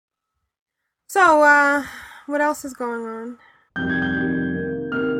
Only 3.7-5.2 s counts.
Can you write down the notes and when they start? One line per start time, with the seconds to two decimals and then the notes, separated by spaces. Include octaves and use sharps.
3.76 F2 C3 D#3 G3 G6
3.90 G#6
4.02 G6
4.15 F2 C3 D#3 G3
4.54 C3 D#3 A#3
4.92 C3 D#3 A#3 F6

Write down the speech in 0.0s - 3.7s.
So, uh, what else is going on?